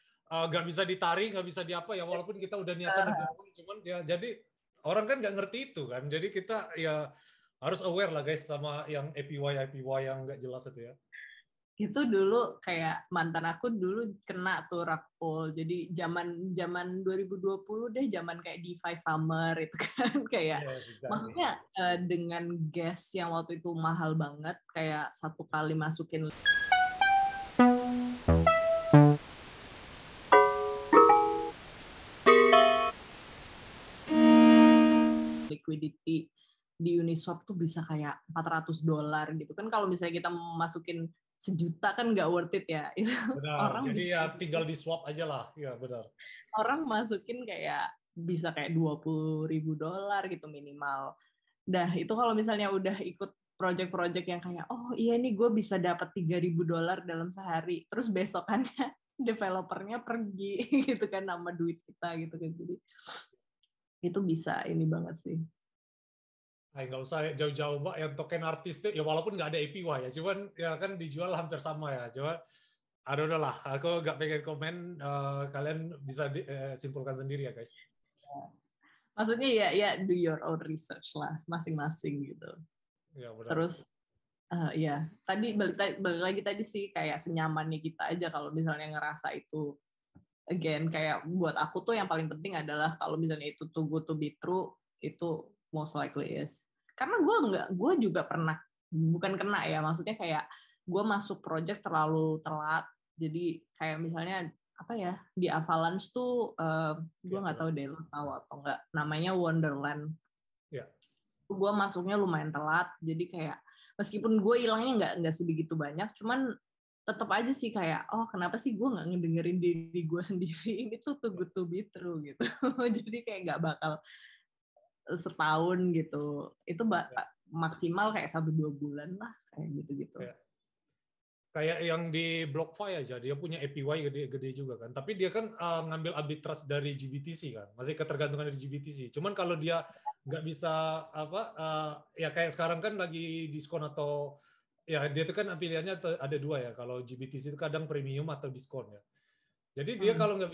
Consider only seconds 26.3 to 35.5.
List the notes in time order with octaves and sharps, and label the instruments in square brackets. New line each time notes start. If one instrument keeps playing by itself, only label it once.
[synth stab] G#6
F#5
G5
B3
E2
E5
D3
[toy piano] G#4 C#5 F#5 B5 D6
E4 G4 G#4 A#4
G#5
[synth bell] B3 G4 G#4 A#4 D#6 C#7
E5 F5 C#6 E6 D#7
[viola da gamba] A#3 D#4